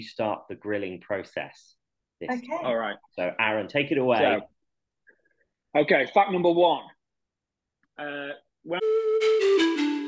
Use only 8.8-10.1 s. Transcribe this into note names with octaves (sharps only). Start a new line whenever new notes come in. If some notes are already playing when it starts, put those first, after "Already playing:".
Already playing: A4
A4
G4
E4
D4